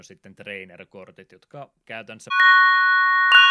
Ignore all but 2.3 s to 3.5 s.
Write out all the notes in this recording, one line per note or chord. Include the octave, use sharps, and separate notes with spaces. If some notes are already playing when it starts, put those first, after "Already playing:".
Already playing: C#6 F#6
A#6
C#6 F#6 F7